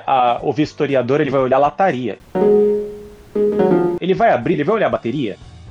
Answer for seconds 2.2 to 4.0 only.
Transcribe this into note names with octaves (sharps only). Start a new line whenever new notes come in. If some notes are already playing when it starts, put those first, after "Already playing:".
F#3
G#3
G#3
G#3
F#3
F3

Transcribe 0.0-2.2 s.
A- o vistoriador ele vai olhar a lataria.